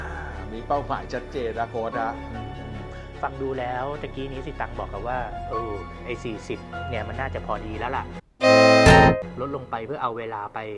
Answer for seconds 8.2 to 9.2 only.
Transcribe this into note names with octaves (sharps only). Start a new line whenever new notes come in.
A2 C4 C5 D#5
E1 A1 F2 A4 G5 A#5